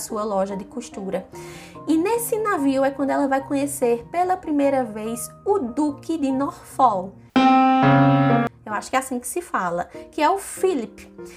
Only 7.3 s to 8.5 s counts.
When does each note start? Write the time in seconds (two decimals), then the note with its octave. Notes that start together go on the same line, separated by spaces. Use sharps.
7.36 C4
7.82 C#3
8.30 A#3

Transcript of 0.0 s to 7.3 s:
sua loja de costura. E nesse navio é quando ela vai conhecer pela primeira vez o Duque de Norfolk